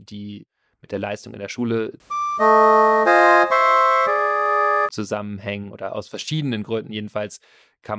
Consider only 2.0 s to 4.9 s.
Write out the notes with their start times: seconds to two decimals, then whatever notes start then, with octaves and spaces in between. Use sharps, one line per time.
2.11 D6
2.39 A3 D#5
3.06 F4 C5 D#5 G#5
3.51 C5 E5 C6 C#6
4.07 G#4 D5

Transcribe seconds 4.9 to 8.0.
zusammenhängen oder aus verschiedenen Gründen. Jedenfalls kann